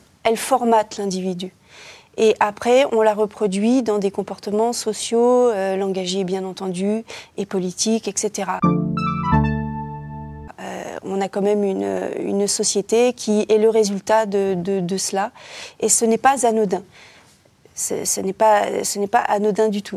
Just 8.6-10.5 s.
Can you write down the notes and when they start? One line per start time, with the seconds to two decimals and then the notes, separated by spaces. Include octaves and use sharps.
8.62 F2 D3 F3 A3 D6
8.97 E6
9.06 D6
9.23 B5
9.32 D2 D3 A3 A5
9.44 A5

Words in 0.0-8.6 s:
elle formate l'individu. Et après, on la reproduit dans des comportements sociaux, euh, bien entendu, et politiques, etc.